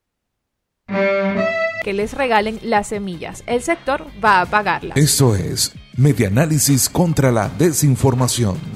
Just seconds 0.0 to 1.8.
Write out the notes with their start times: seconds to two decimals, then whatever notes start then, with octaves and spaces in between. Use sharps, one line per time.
0.91 G3
1.38 E5